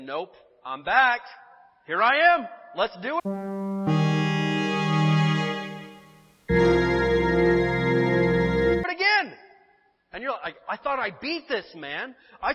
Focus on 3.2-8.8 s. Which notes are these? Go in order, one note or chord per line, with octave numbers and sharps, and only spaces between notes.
G3
D#3 C#4 G#4
C2 F3 A#4 G#6 A#6 C7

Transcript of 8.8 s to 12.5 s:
it again. And you're like, I thought I beat this, man. I